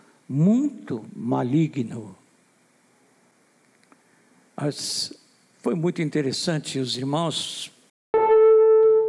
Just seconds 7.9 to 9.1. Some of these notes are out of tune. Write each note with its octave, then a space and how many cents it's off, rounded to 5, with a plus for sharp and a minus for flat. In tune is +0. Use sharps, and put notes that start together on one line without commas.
A4 +0